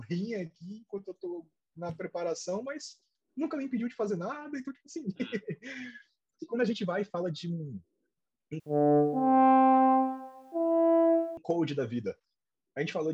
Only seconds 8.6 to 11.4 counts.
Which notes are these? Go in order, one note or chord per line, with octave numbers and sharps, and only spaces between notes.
D3
C4
E4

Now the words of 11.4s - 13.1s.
code da vida, a gente falou,